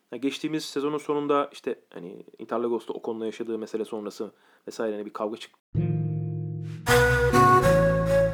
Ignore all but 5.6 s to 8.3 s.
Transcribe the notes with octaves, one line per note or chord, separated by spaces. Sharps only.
A2 D#3 F3
C2 B2 B4
A2 C#3 B3 F#4
A1 E3 C#5
C#5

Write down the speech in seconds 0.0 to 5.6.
Yani geçtiğimiz sezonun sonunda işte hani Interlagos'ta Ocon'la yaşadığı mesele sonrası vesaire hani bir kavga çıktı.